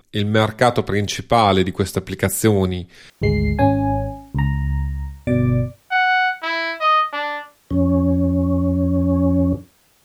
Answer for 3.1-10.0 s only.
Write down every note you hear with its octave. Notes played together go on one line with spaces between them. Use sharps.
G#1 D2 G#3 C7
G#1 C#4 G#5
C#2 A#5
G1 B2 D5 D6
F#5
E4
D#5
D4
F2 C#4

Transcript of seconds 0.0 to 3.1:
Il mercato principale di queste applicazioni